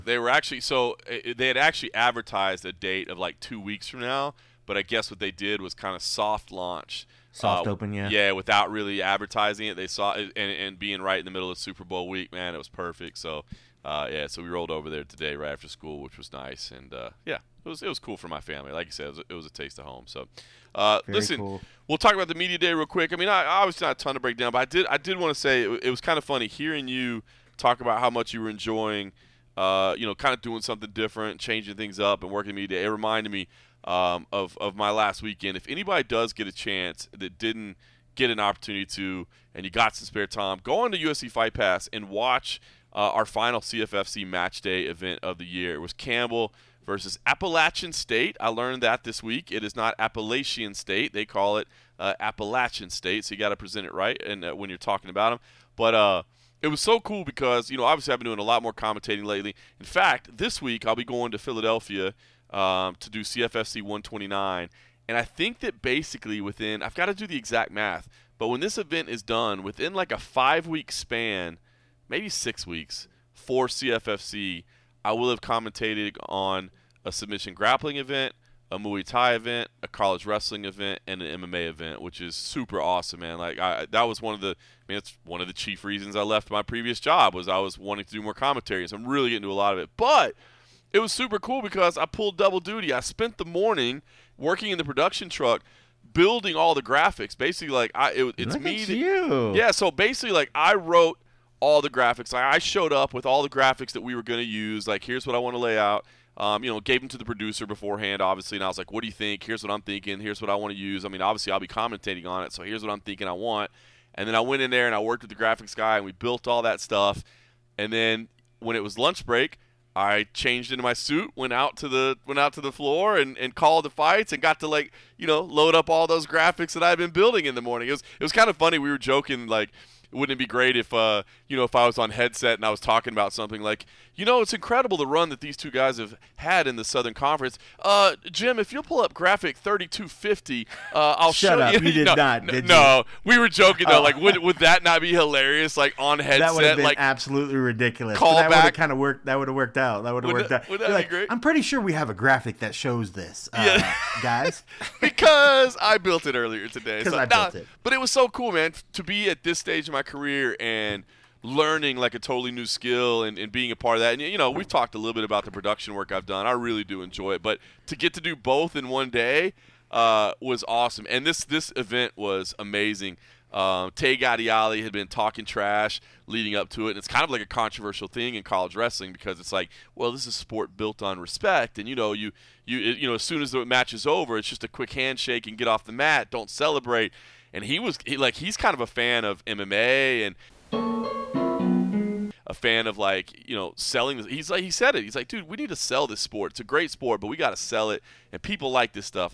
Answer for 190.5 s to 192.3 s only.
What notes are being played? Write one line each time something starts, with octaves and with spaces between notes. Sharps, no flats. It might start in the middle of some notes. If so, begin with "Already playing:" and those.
A#3 A4 C#5
C5 C#5
C4 E4 F4 A#4 C5
F#3 B3 F4
G#3